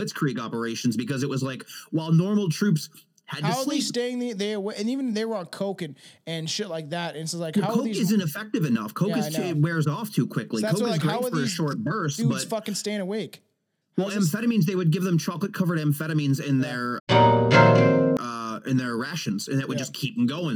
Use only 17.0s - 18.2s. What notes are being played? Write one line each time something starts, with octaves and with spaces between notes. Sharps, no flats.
E2 A#2 F#3 G3 D#4 F#5
A#2 D#3 F3 F#3 C5 E5
C4 C5